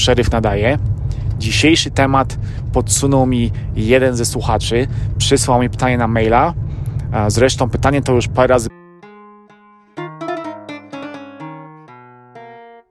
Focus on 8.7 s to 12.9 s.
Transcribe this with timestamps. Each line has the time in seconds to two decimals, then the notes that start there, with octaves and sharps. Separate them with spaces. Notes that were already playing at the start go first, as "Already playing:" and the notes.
Already playing: F3
9.03 G#3
9.49 G#3
9.97 D#3 F4
10.21 E4
10.28 F4
10.37 E4
10.44 G#2 D#4
10.69 D4
10.92 G#2 C#4
11.02 D4
11.14 C#4
11.40 D#3
11.88 B2
12.35 A#3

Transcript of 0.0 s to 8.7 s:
Szeryf Nadaje. Dzisiejszy temat podsunął mi jeden ze słuchaczy, przysłał mi pytanie na maila. Zresztą pytanie to już parę razy